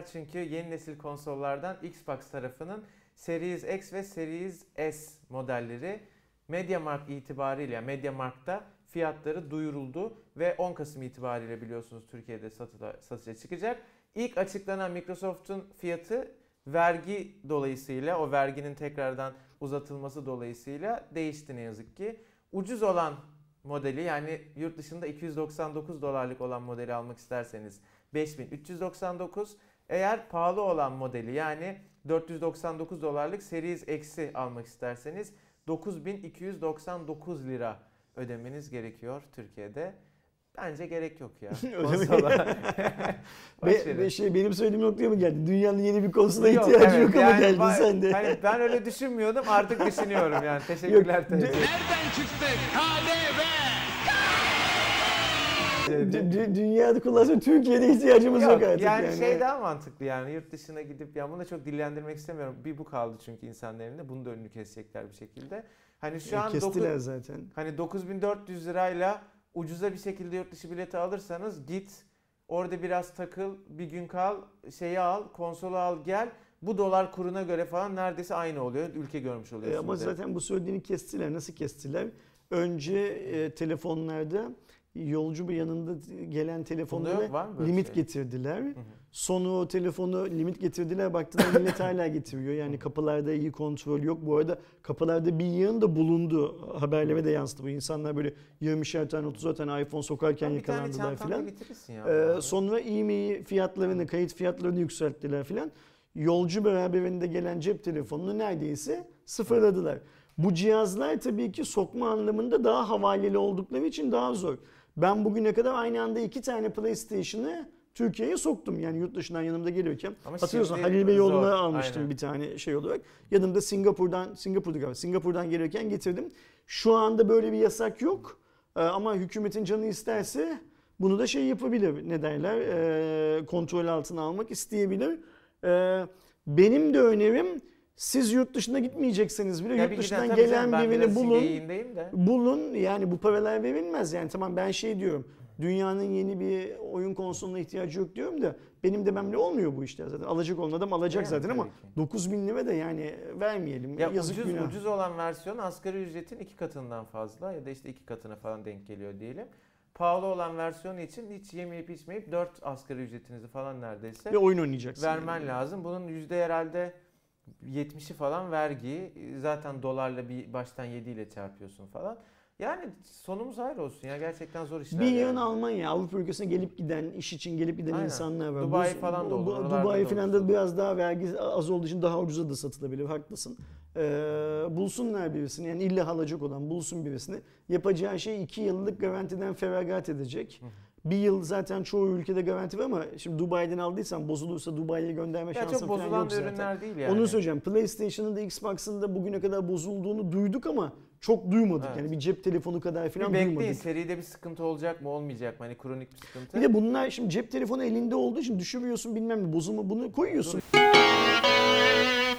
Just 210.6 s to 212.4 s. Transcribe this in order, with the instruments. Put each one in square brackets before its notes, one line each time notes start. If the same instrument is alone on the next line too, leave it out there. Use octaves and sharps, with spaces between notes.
[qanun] G#4 F#5
[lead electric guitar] A#3 [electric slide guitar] E4 G#4 C5 [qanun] G5 C#6
[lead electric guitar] B3 [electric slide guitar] A4 C#5